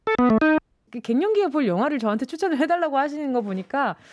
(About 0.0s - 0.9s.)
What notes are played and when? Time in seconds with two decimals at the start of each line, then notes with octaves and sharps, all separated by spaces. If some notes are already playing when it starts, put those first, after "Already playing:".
0.07 A4
0.19 B3
0.30 A3
0.41 D#4